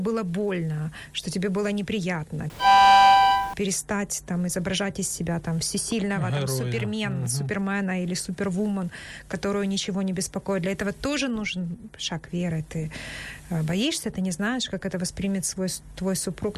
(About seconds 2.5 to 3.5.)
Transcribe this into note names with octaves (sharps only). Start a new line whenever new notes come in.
G5 B5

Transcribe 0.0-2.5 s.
было больно, что тебе было неприятно,